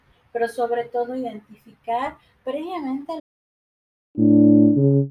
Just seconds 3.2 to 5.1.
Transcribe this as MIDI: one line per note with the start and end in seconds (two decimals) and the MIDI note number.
4.18 4.70 45
4.18 4.79 62
4.76 5.00 49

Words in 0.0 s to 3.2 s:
pero sobre todo identificar previamente